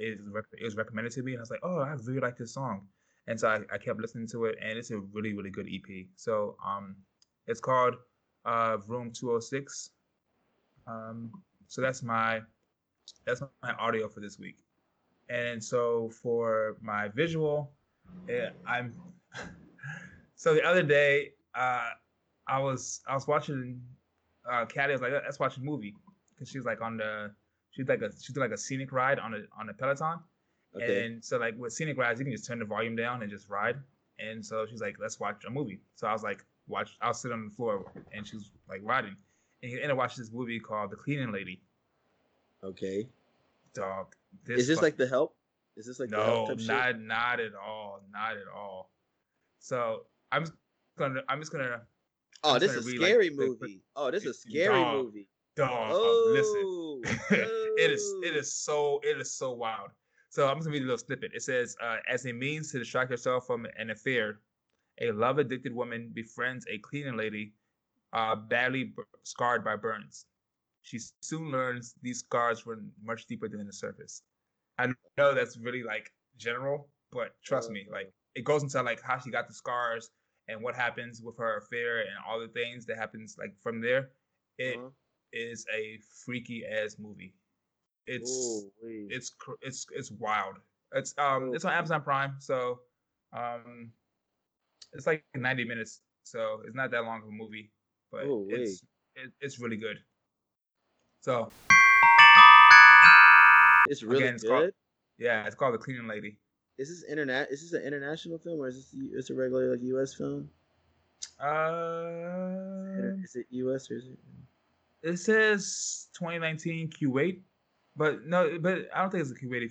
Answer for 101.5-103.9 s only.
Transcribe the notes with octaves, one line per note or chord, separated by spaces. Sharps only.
C#6 G6 B6 C7 D7
A#5
D6 A6 C#7 D7 E7 F#7
B5 D6 D#6 A6
F#6 G#6 A6 C#7 D7
F6 G6 D#7 E7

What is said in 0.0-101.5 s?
it, was rec- it was recommended to me, and I was like, oh, I really like this song, and so I, I kept listening to it, and it's a really really good EP. So um, it's called uh Room Two Hundred Six. Um, so that's my that's my audio for this week, and so for my visual, yeah, I'm. so the other day, uh, I was I was watching. Uh, Caddy was like, "Let's watch a movie," because she's like on the she's like a she's like a scenic ride on a on a Peloton, Okay. and so like with scenic rides, you can just turn the volume down and just ride. And so she's like, "Let's watch a movie." So I was like, watch. I'll sit on the floor and she's like riding, and and I watch this movie called The Cleaning Lady. Okay. Dog. This Is this like The Help? Is this like no, not not at all, not at all. So I'm just gonna I'm just gonna. Oh, this is a scary like, movie. The, oh, this is a scary dog, movie. Dog, oh, listen, it is it is so it is so wild. So I'm just gonna read a little snippet. It says, uh, as a means to distract herself from an affair, a love addicted woman befriends a cleaning lady, uh, badly scarred by burns. She soon learns these scars were much deeper than the surface. I know that's really like general, but trust me, like it goes into like how she got the scars and what happens with her affair and all the things that happens like from there. It uh-huh. is a freaky ass movie. It's Ooh, it's it's it's wild. It's um it's on Amazon Prime, so um it's like 90 minutes, so it's not that long of a movie, but Ooh, it's it, it's really good. So